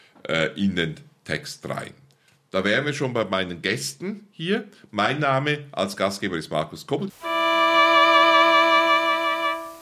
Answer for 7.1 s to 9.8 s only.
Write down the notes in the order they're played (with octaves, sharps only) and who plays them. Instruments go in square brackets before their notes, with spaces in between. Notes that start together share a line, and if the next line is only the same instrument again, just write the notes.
[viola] E4 D5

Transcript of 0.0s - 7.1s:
äh, in den Text rein. Da wären wir schon bei meinen Gästen hier. Mein Name als Gastgeber ist Markus Koppelt.